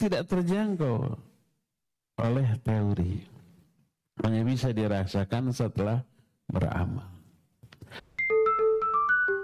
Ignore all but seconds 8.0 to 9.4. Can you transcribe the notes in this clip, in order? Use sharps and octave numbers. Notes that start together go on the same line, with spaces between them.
C7
A4
E6
A4
E6
D6
F#6
G4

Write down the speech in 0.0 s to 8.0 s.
tidak terjangkau oleh teori. Hanya bisa dirasakan setelah beramal.